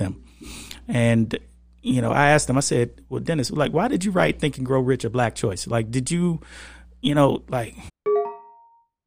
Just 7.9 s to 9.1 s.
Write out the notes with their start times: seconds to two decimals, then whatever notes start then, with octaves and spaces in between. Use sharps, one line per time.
8.06 G#4
8.16 F5
8.25 A#5